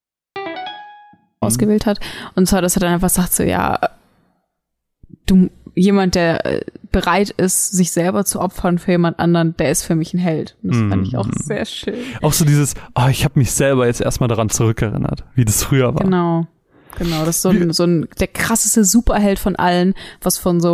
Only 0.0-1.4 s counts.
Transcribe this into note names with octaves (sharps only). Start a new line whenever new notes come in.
G4
E4
F#5
G#5